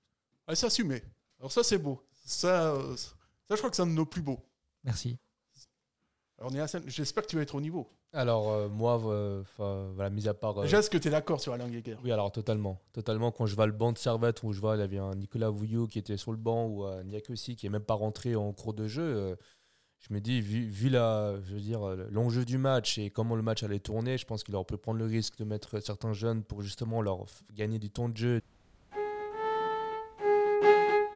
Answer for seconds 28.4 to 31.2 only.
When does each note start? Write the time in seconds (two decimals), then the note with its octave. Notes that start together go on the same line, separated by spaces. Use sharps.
28.92 G#4
29.35 A4
30.20 G#4
30.62 G#4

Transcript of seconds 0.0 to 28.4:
Ah, c'est assumé. Alors ça c'est beau. Ça, ça je crois que c'est un de nos plus beaux. Merci. Alors Nielsen, j'espère que tu vas être au niveau. Alors, euh, moi, euh, voilà, mis à part. euh, Déjà, est-ce que tu es d'accord sur Alain Geiger Oui, alors totalement. Totalement. Quand je vois le banc de Servette, où je vois, il y avait un Nicolas Vouillot qui était sur le banc, ou un Niakossi qui est même pas rentré en cours de jeu, euh, je me dis, vu, vu la, je veux dire, l'enjeu du match et comment le match allait tourner, je pense qu'il aurait pu prendre le risque de mettre certains jeunes pour justement leur gagner du temps de jeu et